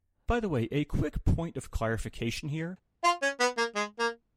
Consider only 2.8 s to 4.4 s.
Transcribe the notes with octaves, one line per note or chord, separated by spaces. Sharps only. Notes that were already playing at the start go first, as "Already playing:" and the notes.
F4
C#4
B3
A#3
G#3
A#3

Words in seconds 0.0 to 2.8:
By the way, a quick point of clarification here.